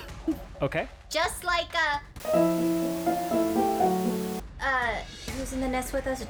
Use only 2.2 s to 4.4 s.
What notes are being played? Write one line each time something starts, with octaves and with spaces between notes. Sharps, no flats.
D#5
F3 E4 E5
E4
C#4
C#4 F4 F5
A3 E4 E5
A3 G4 G5
F#3 F#4 F#5
A3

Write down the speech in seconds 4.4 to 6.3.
uh who's in the nest with us?